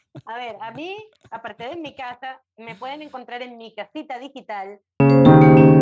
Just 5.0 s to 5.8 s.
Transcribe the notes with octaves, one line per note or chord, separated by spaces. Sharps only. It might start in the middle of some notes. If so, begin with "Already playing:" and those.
Already playing: C#3 A#3 C#4
C5
D#3 G4
A#3
C#4